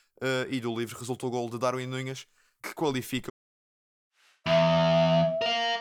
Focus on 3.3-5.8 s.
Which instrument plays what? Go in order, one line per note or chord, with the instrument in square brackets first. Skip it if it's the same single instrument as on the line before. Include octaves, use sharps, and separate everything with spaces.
[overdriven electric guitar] E2 [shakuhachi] E5
[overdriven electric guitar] A#4 F5